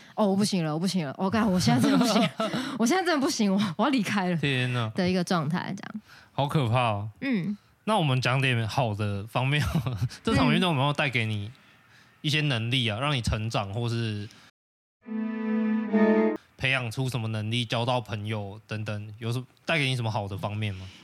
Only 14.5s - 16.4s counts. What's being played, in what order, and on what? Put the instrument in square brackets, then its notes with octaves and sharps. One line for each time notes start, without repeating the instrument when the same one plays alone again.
[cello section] A3 B3
[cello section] G#3 D#4 F4 [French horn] A3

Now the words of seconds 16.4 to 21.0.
培养出什么能力，交到朋友等等，有什么带给你什么好的方面吗？